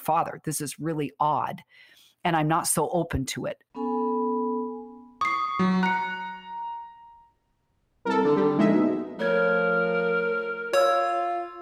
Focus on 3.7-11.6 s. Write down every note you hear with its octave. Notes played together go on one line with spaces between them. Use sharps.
B3 C#4 A4 G#5 B5
C#6 D#6 C7
F#3
A#5 F#6 C#7
C2 A4 A#4
D3
D3 G3
A#1 G#3 D#4 E5
B2
F3 A3 A#4 C#5 G#6
F4 C#5 C#6 E6 G#6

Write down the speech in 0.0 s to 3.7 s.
father. This is really odd. And I'm not so open to it.